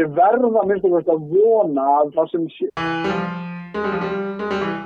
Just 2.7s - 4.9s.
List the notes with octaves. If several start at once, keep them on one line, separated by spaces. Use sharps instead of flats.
E3
G3
F3
G#3
G3
F3
G3
G#3
G3
E3